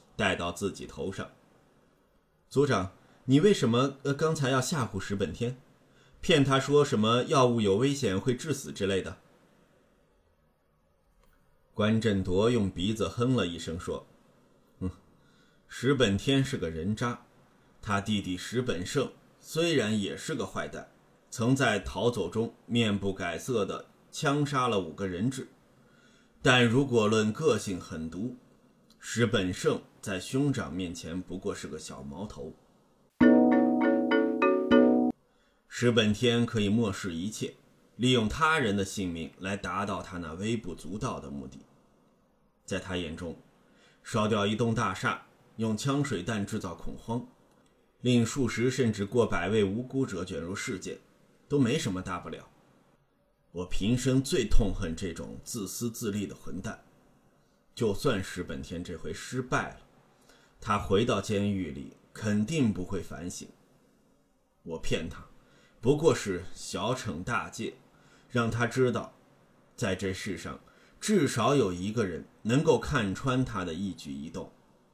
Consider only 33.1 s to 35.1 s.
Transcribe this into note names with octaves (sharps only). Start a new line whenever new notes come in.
B3 C#4 D#4 E4 A4 C#5
C#4 E4 A4 C#5
C#4 E4 A4 C#5
C#4 E4 A4 C#5
C#4 F#4 A4 C#5
B3 C#4 D#4 F#4 A4 C#5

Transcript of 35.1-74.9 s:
石本天可以漠视一切，利用他人的性命来达到他那微不足道的目的，在他眼中。”烧掉一栋大厦，用枪水弹制造恐慌，令数十甚至过百位无辜者卷入事件，都没什么大不了。我平生最痛恨这种自私自利的混蛋。就算石本天这回失败了，他回到监狱里肯定不会反省。我骗他，不过是小惩大戒，让他知道，在这世上。至少有一个人能够看穿他的一举一动，